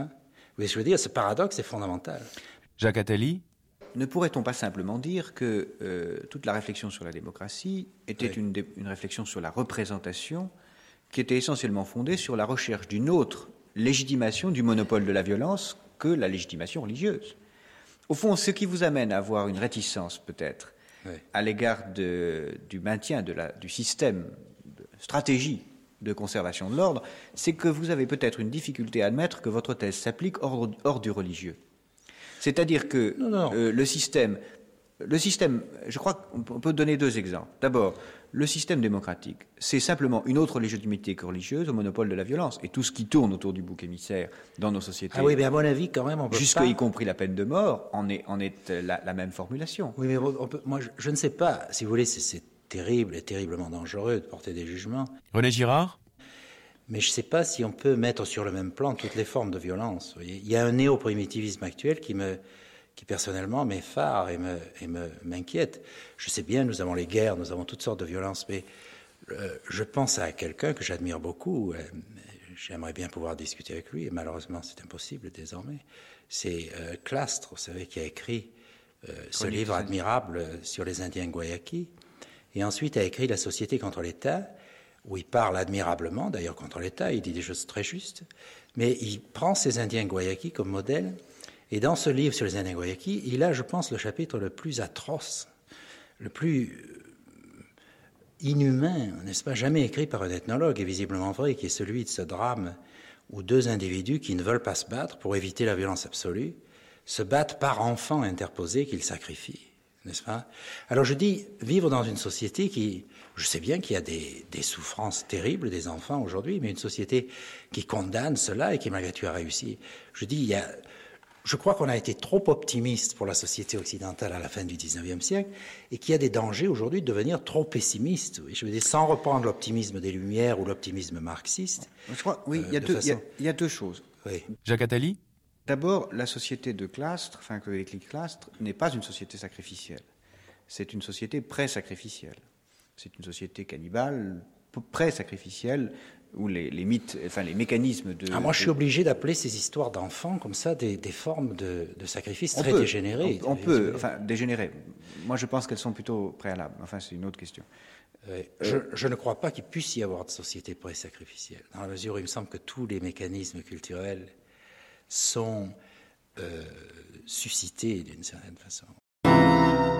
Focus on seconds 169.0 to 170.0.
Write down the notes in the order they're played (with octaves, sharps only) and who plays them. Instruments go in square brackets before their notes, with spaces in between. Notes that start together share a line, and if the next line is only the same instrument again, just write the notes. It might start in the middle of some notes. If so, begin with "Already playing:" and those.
[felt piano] C#2 C3 [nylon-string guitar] E3 [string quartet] A#5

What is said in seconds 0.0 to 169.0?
Vous voyez ce que je veux dire? Ce paradoxe est fondamental. Jacques Attali Ne pourrait-on pas simplement dire que euh, toute la réflexion sur la démocratie était Oui. une, dé- une réflexion sur la représentation qui était essentiellement fondée sur la recherche d'une autre légitimation du monopole de la violence que la légitimation religieuse? Au fond, ce qui vous amène à avoir une réticence peut-être Oui. à l'égard du maintien de la, du système, de stratégie de conservation de l'ordre, c'est que vous avez peut-être une difficulté à admettre que votre thèse s'applique hors, hors du religieux. C'est-à-dire que Non, non. euh, le système, le système, je crois qu'on peut- on peut donner deux exemples. D'abord, le système démocratique, c'est simplement une autre légitimité que religieuse au monopole de la violence. Et tout ce qui tourne autour du bouc émissaire dans nos sociétés, Ah oui, mais à mon avis, quand même, on peut jusque pas... y compris la peine de mort, en est, en est euh, la, la même formulation. Oui, mais on peut- moi, je, je ne sais pas. Si vous voulez, c'est- c'est terrible et terriblement dangereux de porter des jugements. René Girard? Mais je ne sais pas si on peut mettre sur le même plan toutes les formes de violence. vous voyez. Il y a un néo-primitivisme actuel qui me, qui personnellement m'effare et me, et me, m'inquiète. Je sais bien, nous avons les guerres, nous avons toutes sortes de violences, mais euh, je pense à quelqu'un que j'admire beaucoup. euh, J'aimerais bien pouvoir discuter avec lui, et malheureusement c'est impossible désormais. C'est euh, Clastre, vous savez, qui a écrit euh, ce livre admirable euh, sur les Indiens Guayaki, et ensuite a écrit La société contre l'État, où il parle admirablement, d'ailleurs contre l'État, il dit des choses très justes, mais il prend ces Indiens Guayaki comme modèle, et dans ce livre sur les Guayaki, il a, je pense, le chapitre le plus atroce, le plus euh, inhumain, n'est-ce pas, jamais écrit par un ethnologue, et visiblement vrai, qui est celui de ce drame où deux individus qui ne veulent pas se battre pour éviter la violence absolue, se battent par enfants interposés qu'ils sacrifient, n'est-ce pas? Alors je dis, vivre dans une société qui, je sais bien qu'il y a des souffrances terribles des enfants aujourd'hui, mais une société qui condamne cela et qui malgré tout a réussi. Je dis, il y a, je crois qu'on a été trop optimiste pour la société occidentale à la fin du 19e siècle et qu'il y a des dangers aujourd'hui de devenir trop pessimiste. Oui, Je veux dire, sans reprendre l'optimisme des Lumières ou l'optimisme marxiste. Je crois, oui, Euh, il y, a de deux- il y a- façon- il y a deux choses. Oui. Jacques Attali? D'abord, la société de Clastre, enfin que les Clastre, n'est pas une société sacrificielle. C'est une société pré-sacrificielle. C'est une société cannibale, pré-sacrificielle, où les, les mythes, enfin les mécanismes de. Ah, moi, je suis obligé d'appeler ces histoires d'enfants comme ça des, des formes de, de sacrifice on très peut, dégénérées. On, peut, enfin dégénérées. Moi, je pense qu'elles sont plutôt préalables. Enfin, c'est une autre question. Oui. Je, je ne crois pas qu'il puisse y avoir de société pré-sacrificielle, dans la mesure où il me semble que tous les mécanismes culturels sont euh, suscités d'une certaine façon.